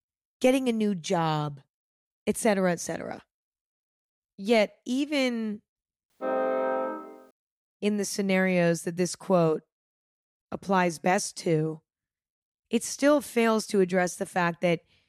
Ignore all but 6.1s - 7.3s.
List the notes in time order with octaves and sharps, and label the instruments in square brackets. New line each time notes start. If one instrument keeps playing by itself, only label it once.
[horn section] G3 A3 C4 D#4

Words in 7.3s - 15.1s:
in the scenarios that this quote applies best to, it still fails to address the fact that